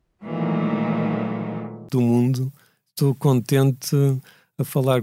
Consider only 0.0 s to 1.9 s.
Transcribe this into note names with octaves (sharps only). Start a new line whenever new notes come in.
A#2 D#3 E3 F#3 G#3 A3